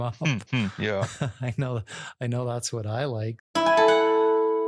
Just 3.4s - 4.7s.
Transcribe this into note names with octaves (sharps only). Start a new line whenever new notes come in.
E4
G#5
A4
F#5